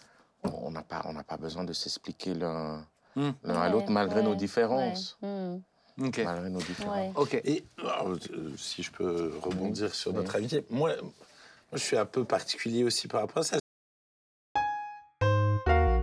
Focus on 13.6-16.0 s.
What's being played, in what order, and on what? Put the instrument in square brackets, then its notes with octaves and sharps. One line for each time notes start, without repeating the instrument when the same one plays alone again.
[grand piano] G#5
[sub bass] G#2 [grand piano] C5
[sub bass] D#2 [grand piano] F#4 A#4 F5
[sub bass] A#1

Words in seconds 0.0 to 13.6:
on n'a pas, on n'a pas besoin de s'expliquer l'un L'un à l'autre malgré ouais, nos différences. ouais. Hmm. Malgré nos différences. Ouais. Ok. Et alors, euh, si je peux rebondir sur notre amitié, moi, moi, je suis un peu particulier aussi par rapport à ça.